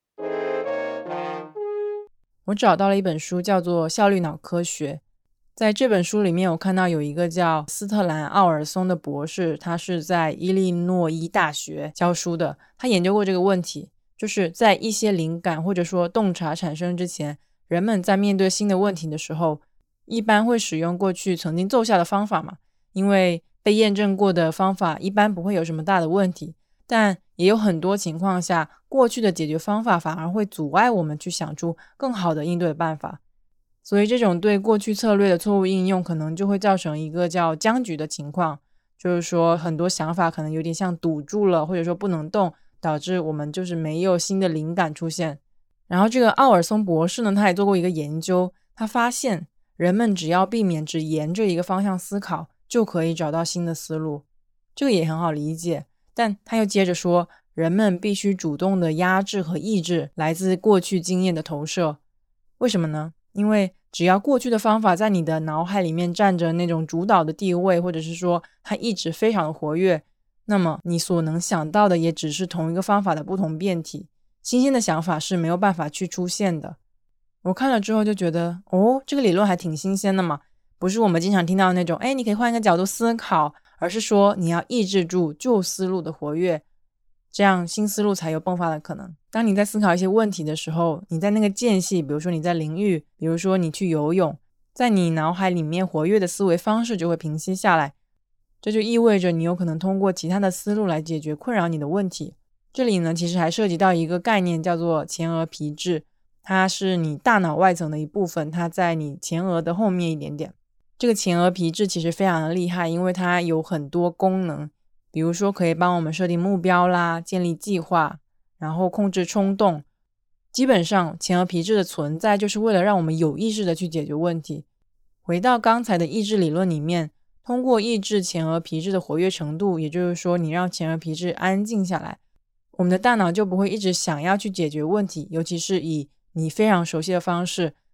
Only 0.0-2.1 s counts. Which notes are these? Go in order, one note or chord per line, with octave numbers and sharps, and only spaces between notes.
E3 C4 D#4 G#4 A4 C5
C3 A#3 D#4 C5 C#5
D#3 F3
G#4